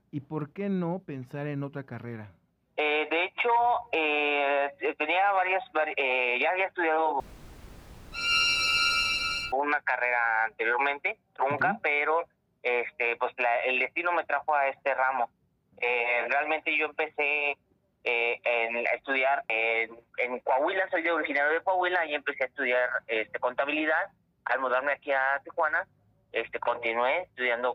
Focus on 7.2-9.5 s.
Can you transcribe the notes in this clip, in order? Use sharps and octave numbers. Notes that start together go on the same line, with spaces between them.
E6 F6 D7